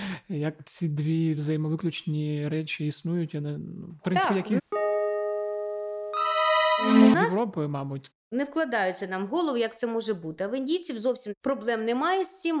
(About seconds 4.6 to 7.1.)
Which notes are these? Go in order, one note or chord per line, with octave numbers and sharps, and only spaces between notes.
G#4 D#5
D#5 B5 D#6 E6
A3 C4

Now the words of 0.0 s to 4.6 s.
як ці дві взаємовиключні речі існують, я не ну, в принципі, Так, як і з